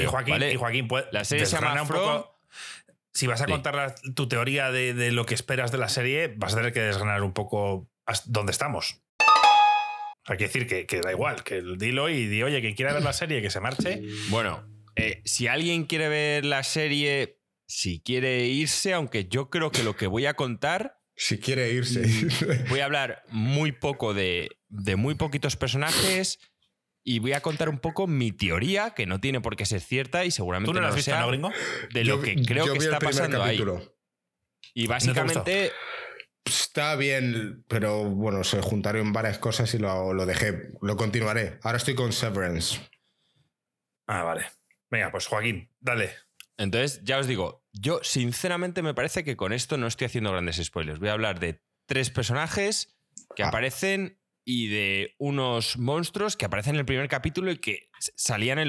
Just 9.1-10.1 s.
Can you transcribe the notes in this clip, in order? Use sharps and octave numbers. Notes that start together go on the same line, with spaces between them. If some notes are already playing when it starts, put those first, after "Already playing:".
A5
D#6
B5
G#5